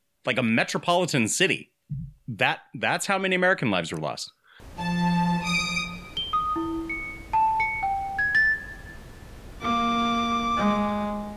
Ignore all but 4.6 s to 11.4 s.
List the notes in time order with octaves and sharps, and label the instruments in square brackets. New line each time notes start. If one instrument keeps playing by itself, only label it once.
[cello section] F3 [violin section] A5
[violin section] D#6 D7
[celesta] G7
D#6
E4
C#7
A5
C#7
G5
G#6
A6
[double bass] A#3 [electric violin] D6
[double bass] G#3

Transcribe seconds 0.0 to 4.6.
like a metropolitan city. That that's how many American lives were lost.